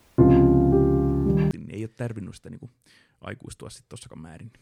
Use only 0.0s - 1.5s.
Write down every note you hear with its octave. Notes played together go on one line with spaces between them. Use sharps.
C#2 C3 F3 F4
G4
D#3 G3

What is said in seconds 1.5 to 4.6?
niin ei ole tarvinnut sitä niinku aikuistua sitten tossakaan määrin.